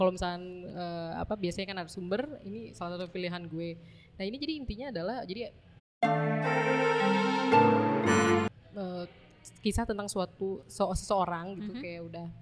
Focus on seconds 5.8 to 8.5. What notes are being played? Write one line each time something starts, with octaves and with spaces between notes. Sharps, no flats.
D#3 A3 D4 F5
C4 A4 A#4
G3
A2 C#3 A3 D4 A#4 B4 A5
G2 D3 A3 A#3 F4 F#6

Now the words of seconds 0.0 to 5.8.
Kalau misalnya eh, apa biasanya kan ada sumber, ini salah satu pilihan gue. Nah ini jadi intinya adalah jadi